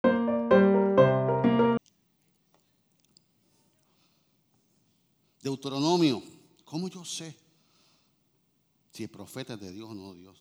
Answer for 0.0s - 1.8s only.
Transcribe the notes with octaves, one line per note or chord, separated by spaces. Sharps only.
A#3 C5
D5
G3 C5
A#4
C3 C5
A#4
A#3
A#4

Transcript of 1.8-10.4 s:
Deuteronomio, ¿cómo yo sé si el profeta es de Dios o no Dios?